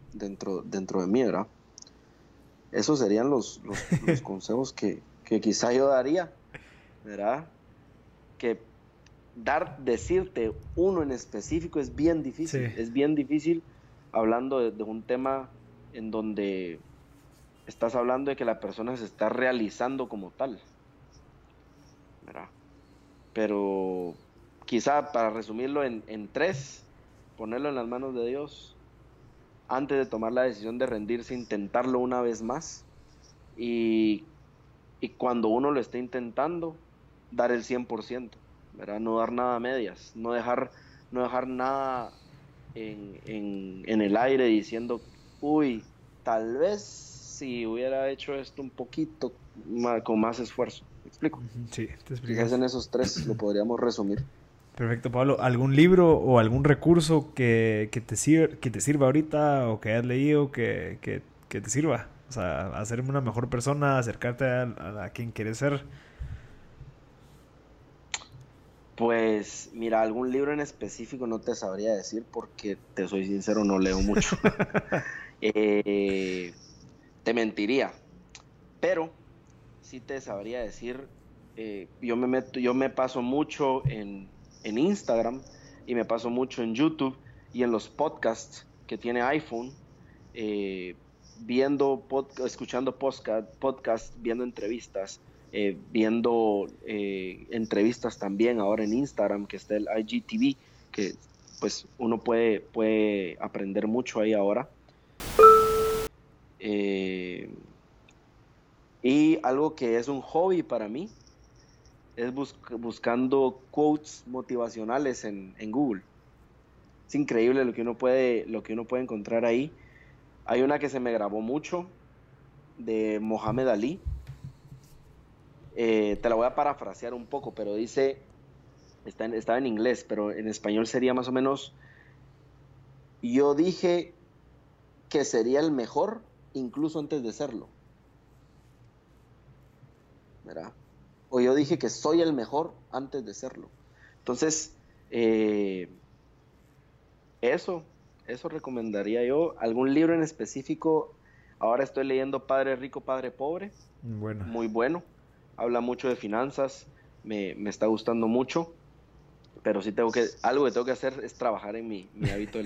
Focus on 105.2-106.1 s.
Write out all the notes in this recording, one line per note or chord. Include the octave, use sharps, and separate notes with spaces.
A4 E6